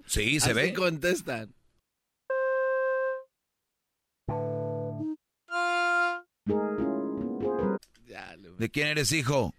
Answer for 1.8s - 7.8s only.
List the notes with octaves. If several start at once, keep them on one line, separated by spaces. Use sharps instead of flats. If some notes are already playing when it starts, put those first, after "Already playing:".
C5
A2 D3 B4
D#4
F4 F6
G#3 A3 D#4 G#4 A#4
C#4 E4 F4
A#3 B3
F4 G#4 C5
G3 C4 A#4 B4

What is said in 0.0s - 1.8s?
Sí, se Así ve. contestan.